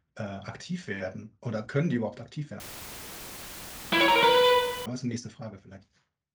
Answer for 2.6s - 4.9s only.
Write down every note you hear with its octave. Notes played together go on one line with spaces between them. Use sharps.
E4
C#5
A#5
A#4
B4